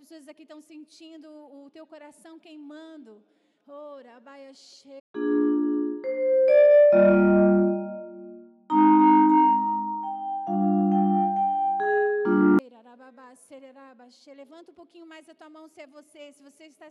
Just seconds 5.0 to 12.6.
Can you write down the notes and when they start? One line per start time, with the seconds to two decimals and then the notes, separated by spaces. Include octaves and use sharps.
5.14 A#3 D4 F4 G#4
6.04 C5
6.48 D5
6.92 G3 A#3 F4 D#5
8.70 G#3 C4 D#4 A#5
8.99 A#5
9.29 A#5
10.03 G5
10.47 G3 D4 F4 F5
10.92 G5
11.36 G5
11.80 G#4
12.25 G3 A#3 D4 F4